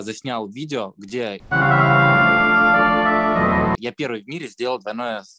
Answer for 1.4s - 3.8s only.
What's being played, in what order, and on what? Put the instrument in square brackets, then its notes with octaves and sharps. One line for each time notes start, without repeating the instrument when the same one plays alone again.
[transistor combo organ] C#3 E3 G3 C4 [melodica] F#5
[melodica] F5
E5
F5
[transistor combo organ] F3 A3 D4
[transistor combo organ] F3 A3 D4 [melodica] D5
[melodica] E5
[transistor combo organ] E2 B2 F#3 A3 C4 [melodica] D#5
[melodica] D#5